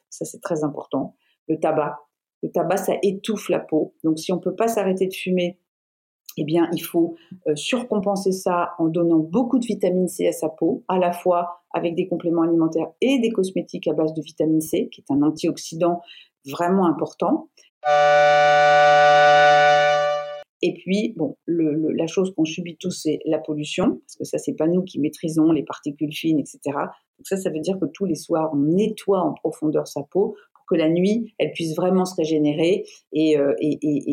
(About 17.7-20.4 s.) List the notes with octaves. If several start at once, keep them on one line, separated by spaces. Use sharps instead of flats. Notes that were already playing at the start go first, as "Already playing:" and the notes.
D5 F#5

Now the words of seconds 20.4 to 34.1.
Et puis, bon, la chose qu'on subit tous, c'est la pollution, parce que ça, c'est pas nous qui maîtrisons les particules fines, etc. Donc ça, ça veut dire que tous les soirs, on nettoie en profondeur sa peau pour que la nuit, elle puisse vraiment se régénérer et, euh,